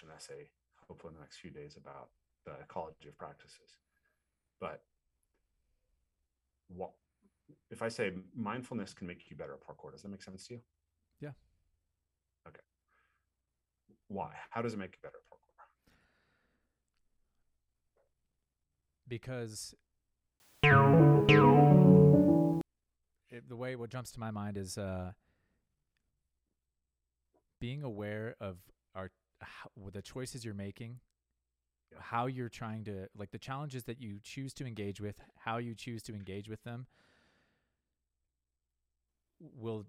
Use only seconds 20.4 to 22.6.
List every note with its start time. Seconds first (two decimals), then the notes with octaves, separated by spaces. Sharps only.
20.63 D3
20.71 A2 C#3
20.86 C#4
20.93 E3
20.99 D3 E4
21.14 G#3
21.28 G#2 D3
21.41 C#3 B3
21.54 D3 D4
21.70 F#3
21.84 F#2
21.98 A3
22.13 D4
22.28 E3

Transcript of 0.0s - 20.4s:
an essay, hopefully in the next few days, about the ecology of practices. But what if I say mindfulness can make you better at parkour? Does that make sense to you? Yeah. Okay. Why? How does it make you better at parkour? Because